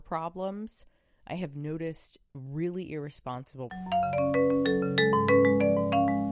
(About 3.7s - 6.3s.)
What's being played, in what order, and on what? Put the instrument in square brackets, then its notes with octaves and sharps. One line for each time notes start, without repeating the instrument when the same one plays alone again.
[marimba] F#3
F#2
F5
C#3
D5
C#4
C#4 B4
C#4
F#3 A4
C#3
G#3 A4
G#2
C#4 B4
G#3
F3 D5
G#2
C#4 F5
G#3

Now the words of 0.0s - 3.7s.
problems. I have noticed really irresponsible